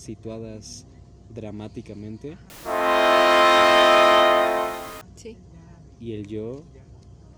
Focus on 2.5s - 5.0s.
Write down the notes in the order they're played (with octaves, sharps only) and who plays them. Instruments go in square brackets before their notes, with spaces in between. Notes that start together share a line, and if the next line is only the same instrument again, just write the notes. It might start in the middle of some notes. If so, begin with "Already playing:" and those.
[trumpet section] A3 C4 E4 F4 D#5